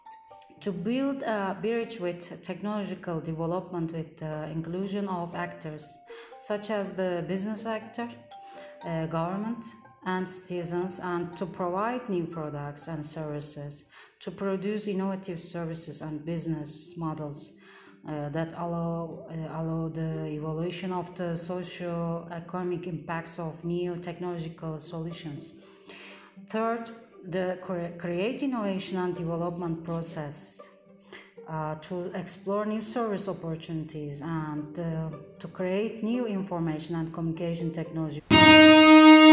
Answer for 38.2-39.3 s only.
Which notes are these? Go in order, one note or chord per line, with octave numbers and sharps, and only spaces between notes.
D#4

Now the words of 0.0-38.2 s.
to build a bridge with technological development with the inclusion of actors such as the business sector, uh, government, and citizens, and to provide new products and services, to produce innovative services and business models uh, that allow uh, allow the evaluation of the socio-economic impacts of new technological solutions. Third, the create innovation and development process uh, to explore new service opportunities and uh, to create new information and communication technology